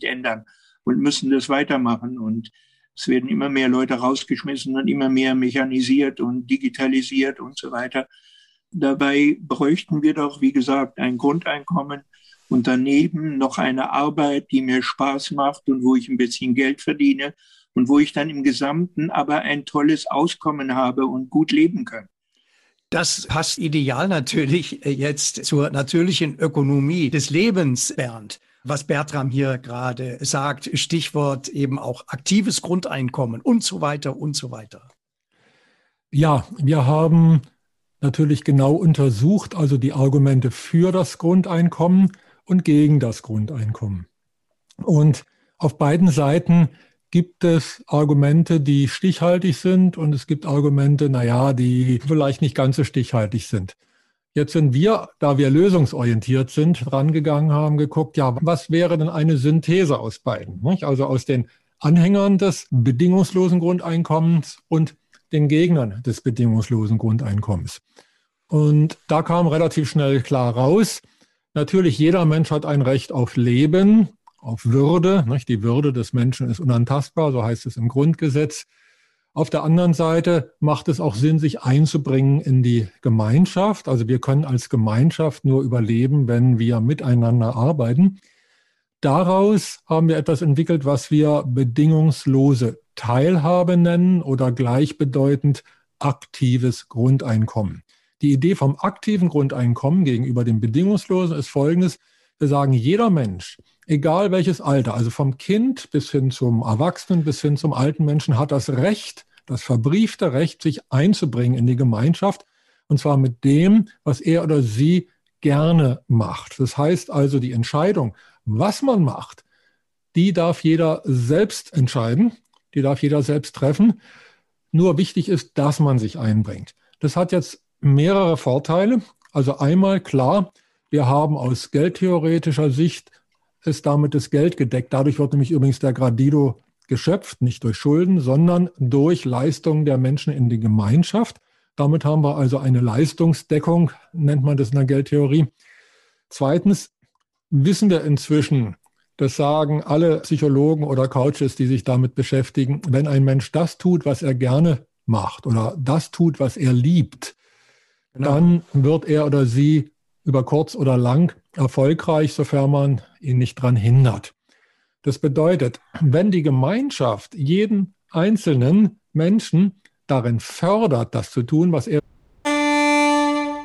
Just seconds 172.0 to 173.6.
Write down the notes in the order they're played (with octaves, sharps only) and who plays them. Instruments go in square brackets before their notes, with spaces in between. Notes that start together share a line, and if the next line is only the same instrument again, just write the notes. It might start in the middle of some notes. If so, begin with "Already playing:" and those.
[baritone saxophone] D4